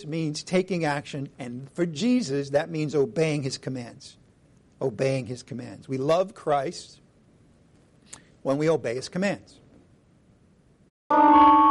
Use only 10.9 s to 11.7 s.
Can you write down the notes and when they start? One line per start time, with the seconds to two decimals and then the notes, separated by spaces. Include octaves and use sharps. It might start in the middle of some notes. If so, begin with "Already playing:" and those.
11.10 D4 D#4
11.28 C#6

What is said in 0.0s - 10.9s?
means taking action, and for Jesus, that means obeying his commands. Obeying his commands. We love Christ when we obey his commands.